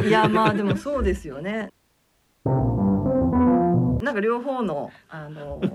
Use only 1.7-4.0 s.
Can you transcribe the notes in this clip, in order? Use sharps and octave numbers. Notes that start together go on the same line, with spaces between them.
C3
A#1
G2
F#1
C4
E2
B3
F3
B2
D1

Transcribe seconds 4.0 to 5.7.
なんか両方のあの